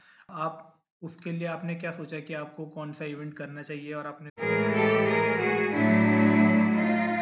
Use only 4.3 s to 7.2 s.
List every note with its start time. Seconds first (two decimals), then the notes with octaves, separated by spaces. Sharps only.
4.39 A2 E3 G#3 G#4 A#4
4.73 G4 A4
5.06 G#4 A#4
5.40 F#4 G#4
5.73 A2 F#3 A3 D4 E4
6.74 D#4 F4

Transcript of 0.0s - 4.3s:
आप उसके लिए आपने क्या सोचा कि आपको कौन सा इवेंट करना चाहिए और आपने